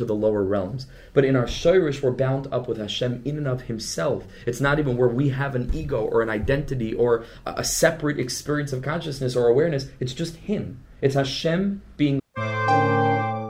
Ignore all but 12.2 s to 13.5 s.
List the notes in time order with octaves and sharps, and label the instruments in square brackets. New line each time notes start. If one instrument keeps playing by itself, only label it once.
[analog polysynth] A2 D6 [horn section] C5
[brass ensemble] D3 C#4 A#4 [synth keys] G5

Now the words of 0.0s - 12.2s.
the lower realms. But in our Shirish, we're bound up with Hashem in and of Himself. It's not even where we have an ego or an identity or a separate experience of consciousness or awareness. It's just Him. It's Hashem being